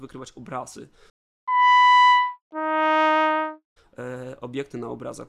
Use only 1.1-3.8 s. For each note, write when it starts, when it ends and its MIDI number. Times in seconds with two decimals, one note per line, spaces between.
1.50 2.32 83
2.54 3.54 63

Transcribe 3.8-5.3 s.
e, obiekty na obrazach,